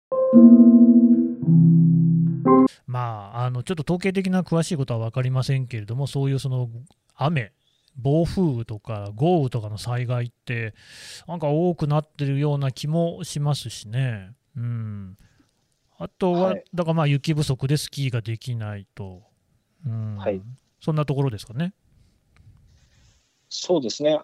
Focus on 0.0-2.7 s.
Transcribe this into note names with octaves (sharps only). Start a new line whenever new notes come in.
C5
A#3 B3 E4
C3 E3
C4 G4 C6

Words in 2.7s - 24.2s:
まあ、あのちょっと統計的な詳しいことは分かりませんけれども、そういうその雨、暴風雨とか豪雨とかの災害って、なんか多くなってるような気もしますしね。うん、あとは、はい、だからまあ雪不足でスキーができないと、うん、はい、そんなところですかね。そうですね。